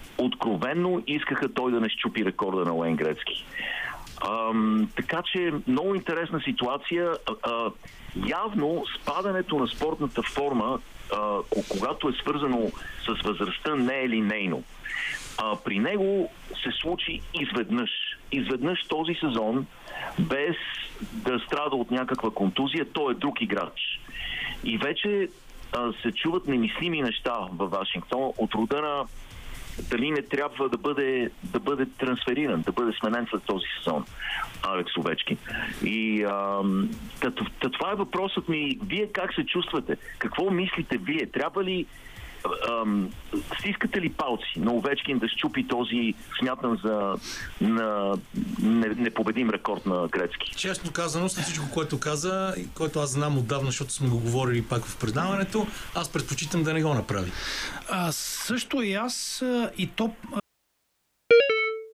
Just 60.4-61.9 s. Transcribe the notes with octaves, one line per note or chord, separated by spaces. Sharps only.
A#4
C#5
A4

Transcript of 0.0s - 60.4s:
откровенно искаха той да не щупи рекорда на Уейн Грецки. Ам, така че много интересна ситуация. А, а, явно спадането на спортната форма, а, ко- когато е свързано с възрастта, не е линейно. А, при него се случи изведнъж. Изведнъж този сезон, без да страда от някаква контузия, той е друг играч. И вече а, се чуват немислими неща във Вашингтон от рода на дали не трябва да бъде, да бъде трансфериран, да бъде сменен след този сезон Алекс Овечкин. И та, това е въпросът ми. Вие как се чувствате? Какво мислите вие? Трябва ли ам, стискате ли палци на Овечкин да щупи този, смятам за на, не, непобедим рекорд на Грецки? Честно казано, след всичко, което каза, и което аз знам отдавна, защото сме го говорили пак в предаването, аз предпочитам да не го направи. А, също и аз, и то